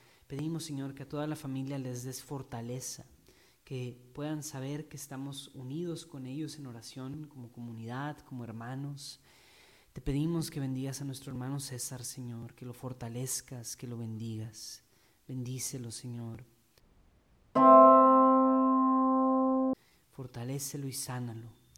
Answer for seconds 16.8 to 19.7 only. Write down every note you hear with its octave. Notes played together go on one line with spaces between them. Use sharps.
C4 E5 A5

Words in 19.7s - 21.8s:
Fortalécelo y sánalo.